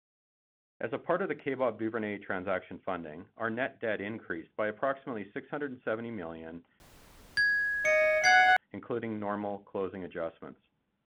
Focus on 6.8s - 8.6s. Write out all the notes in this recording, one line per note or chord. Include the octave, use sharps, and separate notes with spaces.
G#6
D#5 C#7
F#5 F#6 G#6 C7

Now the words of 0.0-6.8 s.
As a part of the Kaybob Duvernay transaction funding, our net debt increased by approximately 670 million,